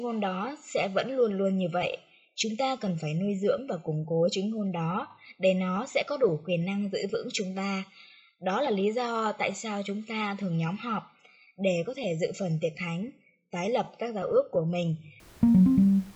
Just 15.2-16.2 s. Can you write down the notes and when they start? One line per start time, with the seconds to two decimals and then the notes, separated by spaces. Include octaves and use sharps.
15.43 A#3
15.54 F#3
15.66 C4
15.77 G3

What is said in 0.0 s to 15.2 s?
ngôn đó sẽ vẫn luôn luôn như vậy. Chúng ta cần phải nuôi dưỡng và củng cố chứng ngôn đó để nó sẽ có đủ quyền năng giữ vững chúng ta đó là lý do tại sao chúng ta thường nhóm họp để có thể dự phần tiệc thánh, tái lập các giáo ước của mình